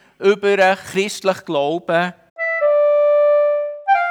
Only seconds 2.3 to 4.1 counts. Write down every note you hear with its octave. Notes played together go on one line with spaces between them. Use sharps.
E5
D5
G5
F5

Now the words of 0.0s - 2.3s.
über christlichen Glauben,